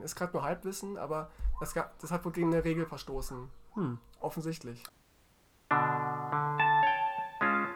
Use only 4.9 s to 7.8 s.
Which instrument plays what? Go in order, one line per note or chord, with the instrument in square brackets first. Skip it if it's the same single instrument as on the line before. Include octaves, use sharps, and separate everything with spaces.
[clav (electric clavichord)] B2 D3 D4
D3
[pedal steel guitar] A5
[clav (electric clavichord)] C#5 G5
G#3 C#4 F4